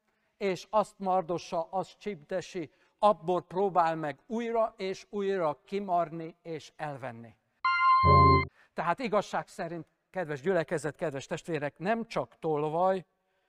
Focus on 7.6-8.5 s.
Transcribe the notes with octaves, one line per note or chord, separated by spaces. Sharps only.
C6 F6
F2 C#3 G3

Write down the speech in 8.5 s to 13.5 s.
Tehát igazság szerint, kedves gyülekezet, kedves testvérek, nem csak tolvaj,